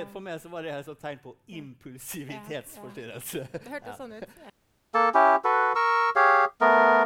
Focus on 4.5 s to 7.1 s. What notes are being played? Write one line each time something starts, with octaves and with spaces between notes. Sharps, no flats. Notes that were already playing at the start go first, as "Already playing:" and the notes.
A#3 A4 A5
C#4 E4 G4
F#4 A4 B4
A#4 C#6 E6
G4 G#4 C#5 F5
A3 B3 A#4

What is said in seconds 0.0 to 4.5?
for meg så var det et tegn på impulsivitetsforstyrrelse. Det hørtes sånn ut.